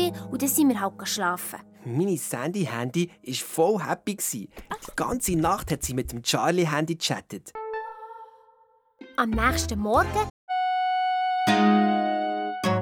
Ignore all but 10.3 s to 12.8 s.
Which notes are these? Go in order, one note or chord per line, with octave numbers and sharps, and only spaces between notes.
F#5
G#3 D#4 F4
G#2 F#3 C#5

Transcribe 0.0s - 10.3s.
und dann sind wir halt geschlafen. Meine Sandy-Handy war voll happy. Die ganze Nacht hat sie mit dem Charlie-Handy gechattet. Am nächsten Morgen